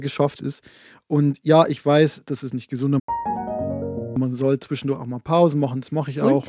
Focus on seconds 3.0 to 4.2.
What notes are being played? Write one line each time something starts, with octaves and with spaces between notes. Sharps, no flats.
A#5
G#2 F#3 A#3 G#5
F#5
D#5
F#2 C#3 A#3 D#5
C#5
A#4
A#2 A#3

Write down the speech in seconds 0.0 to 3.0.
geschafft ist. Und ja, ich weiß, das ist nicht gesunder.